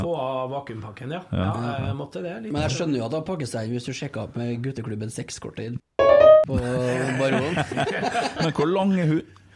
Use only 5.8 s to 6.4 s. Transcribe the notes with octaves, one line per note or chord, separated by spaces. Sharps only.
C#5
D5
D#5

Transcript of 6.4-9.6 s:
på Baron. Men hvor lang er hun?